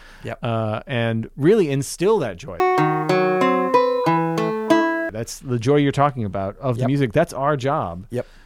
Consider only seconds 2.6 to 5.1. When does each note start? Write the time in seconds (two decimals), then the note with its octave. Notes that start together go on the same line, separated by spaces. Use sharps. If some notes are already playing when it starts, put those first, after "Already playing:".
Already playing: F#4
2.78 D#3
3.09 F#3
3.41 C4
3.74 B4
4.06 E3
4.38 A3
4.70 E4